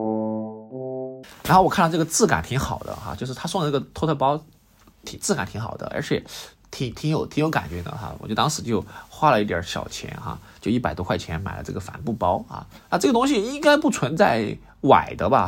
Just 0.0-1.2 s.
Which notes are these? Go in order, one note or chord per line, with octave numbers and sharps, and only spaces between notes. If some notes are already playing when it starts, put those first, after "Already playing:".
Already playing: A2
C3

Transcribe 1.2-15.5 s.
然后我看到这个质感挺好的哈，就是他送的这个托特包，挺质感挺好的，而且挺挺有挺有感觉的哈。我就当时就花了一点小钱哈，就一百多块钱买了这个帆布包啊。啊，这个东西应该不存在崴的吧？